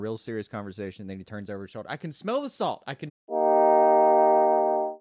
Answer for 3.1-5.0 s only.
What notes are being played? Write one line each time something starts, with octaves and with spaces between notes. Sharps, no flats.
A#3 D#4 G4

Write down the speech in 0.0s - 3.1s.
real serious conversation. And Then he turns over his shoulder. I can smell the salt. I can